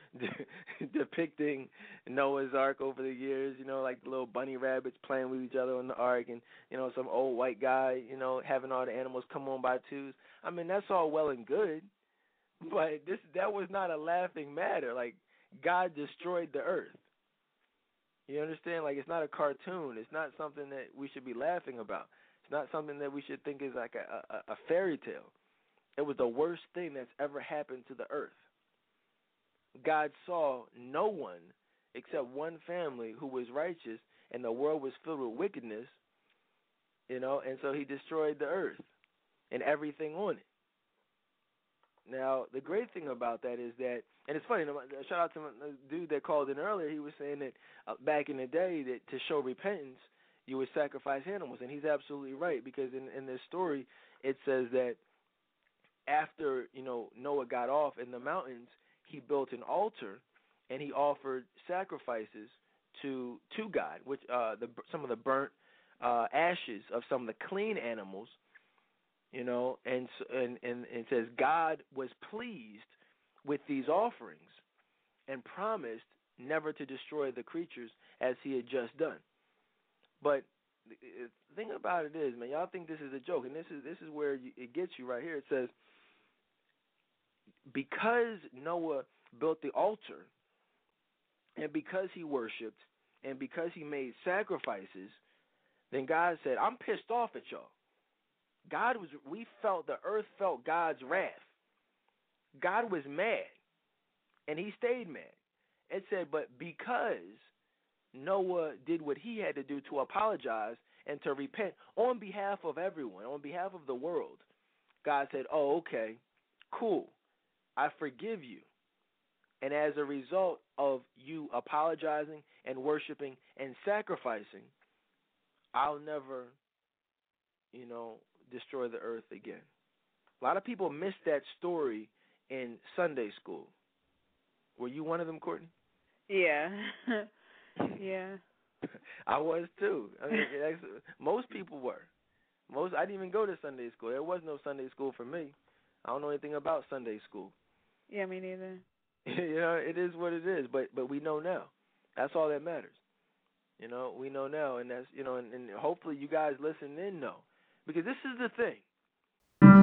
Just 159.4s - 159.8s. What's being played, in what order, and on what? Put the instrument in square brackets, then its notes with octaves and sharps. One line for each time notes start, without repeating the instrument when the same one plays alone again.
[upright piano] G3